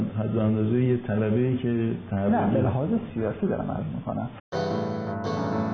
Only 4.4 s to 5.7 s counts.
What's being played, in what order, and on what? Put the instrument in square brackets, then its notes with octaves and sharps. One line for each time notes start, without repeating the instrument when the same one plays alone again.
[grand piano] G2 [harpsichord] C#3 E3 G3 B3
[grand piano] A2
G2
[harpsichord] E2 D3 A3 [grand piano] A2
[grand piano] F#2
G2
A2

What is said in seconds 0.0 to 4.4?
حد اندازه یه طلبه ای که نه به لحاظ سیاسی دارم عرض می‌کنم.